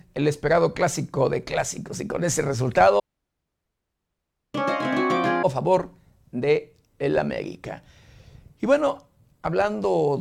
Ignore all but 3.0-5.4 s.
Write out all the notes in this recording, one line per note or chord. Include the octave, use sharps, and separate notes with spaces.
C#4 D4
C5 D#5 F5 F#5
C4 E5 G#5
D4 F#4
F3 G5 D6
F4 G#4 D5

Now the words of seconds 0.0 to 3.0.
el esperado clásico de clásicos y con ese resultado